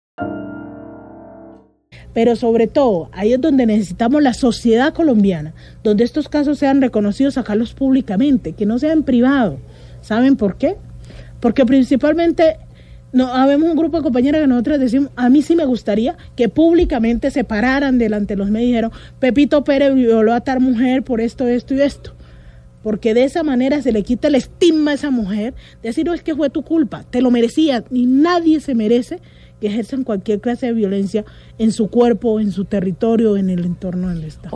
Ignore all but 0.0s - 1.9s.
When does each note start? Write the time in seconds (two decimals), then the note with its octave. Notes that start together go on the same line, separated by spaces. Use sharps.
0.18 C2 A2 D4 D#5 F5 F6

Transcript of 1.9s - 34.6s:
Pero sobre todo, ahí es donde necesitamos la sociedad colombiana, donde estos casos sean reconocidos, sacarlos públicamente, que no sean privados. ¿Saben por qué? Porque principalmente no, habemos un grupo de compañeras que nosotros decimos, a mí sí me gustaría que públicamente se pararan delante de los medios y dijeron, Pepito Pérez violó a tal mujer por esto, esto y esto porque de esa manera se le quita el estigma a esa mujer, decir, no es que fue tu culpa, te lo merecía, y nadie se merece que ejerzan cualquier clase de violencia en su cuerpo, en su territorio, en el entorno del Estado.